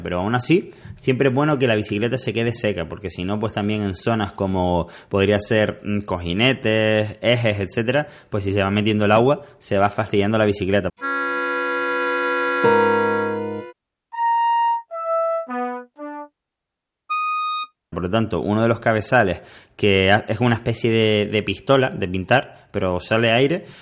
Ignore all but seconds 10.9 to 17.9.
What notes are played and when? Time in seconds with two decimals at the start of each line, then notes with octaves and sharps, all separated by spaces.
11.02 C#4 F4 B4
12.63 G#2 A#4
14.14 A#5
14.92 E5
15.48 B3
15.98 D4
17.10 D#6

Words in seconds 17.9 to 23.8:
Por lo tanto, uno de los cabezales, que es una especie de, pistola de pintar, pero sale aire,